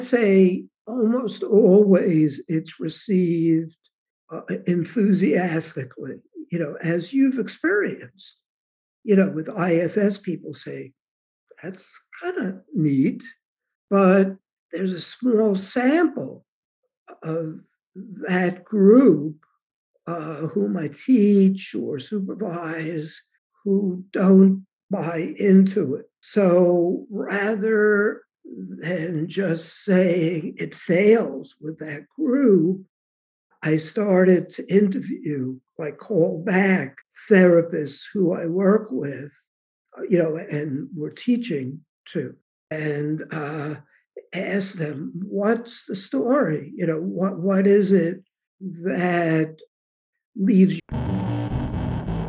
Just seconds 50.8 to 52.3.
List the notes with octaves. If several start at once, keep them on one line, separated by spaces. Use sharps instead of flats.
D2 B2
G2 A#2 F3 F#3
A#2 D4
D1 C2 B2 D3
B1 E2 G2 E3
G#1 E3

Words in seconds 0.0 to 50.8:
say almost always it's received uh, enthusiastically, you know, as you've experienced. You know, with IFS, people say, that's kind of neat, but there's a small sample of that group uh, whom I teach or supervise who don't buy into it. So rather than just saying it fails with that group, I started to interview, like call back therapists who I work with, uh, you know, and we're teaching to, and uh, ask them, what's the story? You know, what what is it that leaves